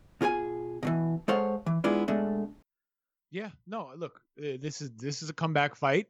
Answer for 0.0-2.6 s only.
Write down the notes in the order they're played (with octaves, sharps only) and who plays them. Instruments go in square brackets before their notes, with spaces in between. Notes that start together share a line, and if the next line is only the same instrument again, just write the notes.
[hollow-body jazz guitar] B2 F4 G#4 A#4 G#5
B2 D#3 E3
G#3 A4 C5 C#5 F5 F#5
E3
G#3 B3 D4 E4 F4
B2 G#3 A3 D4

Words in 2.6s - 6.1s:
yeah, no, look, uh, this is this is a comeback fight.